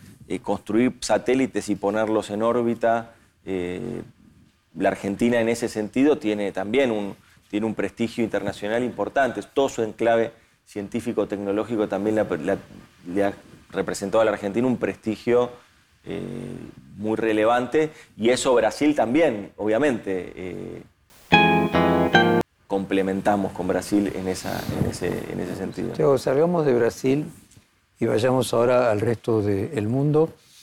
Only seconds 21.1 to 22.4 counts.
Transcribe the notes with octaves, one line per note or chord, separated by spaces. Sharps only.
F2 E3 G#3 G#5
F2 E3 G#3
G#2 F3 A#3 G5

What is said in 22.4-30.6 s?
complementamos con Brasil en, esa, en, ese, en ese sentido. salgamos de Brasil y vayamos ahora al resto del mundo.